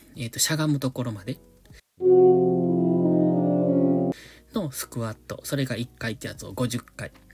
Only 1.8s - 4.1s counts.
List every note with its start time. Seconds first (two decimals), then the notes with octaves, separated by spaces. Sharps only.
2.01 F2 C3 F3 F#4
2.66 E4
2.98 D#4
3.32 D4
3.64 C#4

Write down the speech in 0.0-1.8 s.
えっ、ー、と、しゃがむところまで